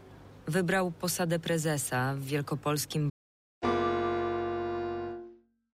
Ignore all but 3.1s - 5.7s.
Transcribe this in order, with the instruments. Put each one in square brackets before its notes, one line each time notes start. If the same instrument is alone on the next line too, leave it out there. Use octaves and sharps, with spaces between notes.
[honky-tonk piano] F#1 B3 D6 [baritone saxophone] F4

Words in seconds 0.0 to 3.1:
Wybrał posadę prezesa w Wielkopolskim